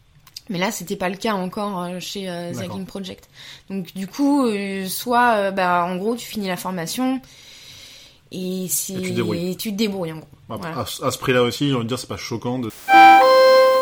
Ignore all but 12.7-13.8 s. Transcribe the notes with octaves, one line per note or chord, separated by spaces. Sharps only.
E4 G5
C5 C6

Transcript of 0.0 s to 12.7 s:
mais là, c'était pas le cas encore euh, chez euh, Zagging Project. Donc du coup, euh, soit, euh, bah, en gros, tu finis la formation et, c'est... tu, te tu te débrouilles en gros. à, ce prix-là aussi, j'ai envie de dire, c'est pas choquant de.